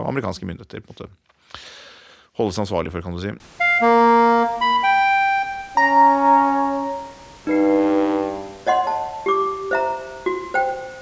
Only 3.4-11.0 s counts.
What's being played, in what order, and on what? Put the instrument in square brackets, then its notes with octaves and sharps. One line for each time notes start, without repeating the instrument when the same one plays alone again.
[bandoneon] F5
A#3
B5
G5
[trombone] C#4 [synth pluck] A#5
[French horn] G2 [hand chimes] D#4 B4 C7
[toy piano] C#5 D#5 F#5 C6
A5
G4 D6
C5 E5 A#5
F#4
C5 G5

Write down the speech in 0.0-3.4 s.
og amerikanske myndigheter på en måte holdes ansvarlig for, kan du si.